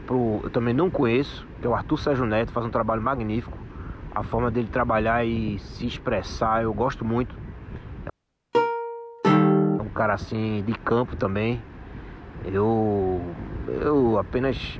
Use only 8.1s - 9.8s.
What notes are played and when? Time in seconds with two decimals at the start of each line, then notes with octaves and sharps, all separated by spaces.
8.55 A#4
9.25 D#2 D#3 G3 A4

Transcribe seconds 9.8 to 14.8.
um cara assim de campo também. Eu, eu apenas